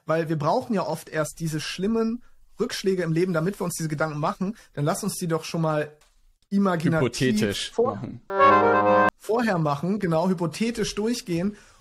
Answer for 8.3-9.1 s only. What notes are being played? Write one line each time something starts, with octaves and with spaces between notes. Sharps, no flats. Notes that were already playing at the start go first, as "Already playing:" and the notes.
Already playing: G3
G#2 C#5
C5
A#4
C5
G3 C5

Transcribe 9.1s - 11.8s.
vorher machen, genau hypothetisch durchgehen